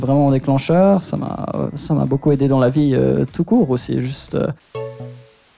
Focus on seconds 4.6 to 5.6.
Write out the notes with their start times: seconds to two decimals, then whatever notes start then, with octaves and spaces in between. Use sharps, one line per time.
4.75 B2 A4 C#5
5.00 B2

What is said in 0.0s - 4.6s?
vraiment un déclencheur ça m'a beaucoup aidé dans la vie tout court aussi juste